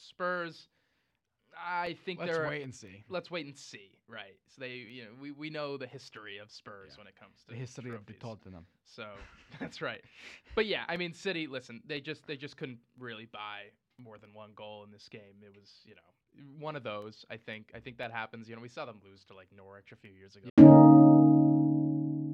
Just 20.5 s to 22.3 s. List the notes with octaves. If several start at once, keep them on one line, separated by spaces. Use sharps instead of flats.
D3 A#3 C#4 D#4